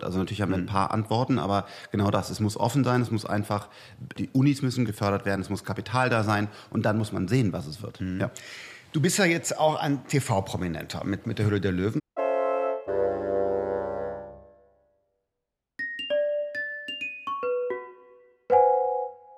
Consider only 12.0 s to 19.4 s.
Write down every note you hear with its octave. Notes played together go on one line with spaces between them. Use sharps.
C#4 F4 A4 C5 E5
C#2 G2
A#6
F7
D5
A6
F7
D#7
C#6
B4
F#4
B4 C5 F#5 G#5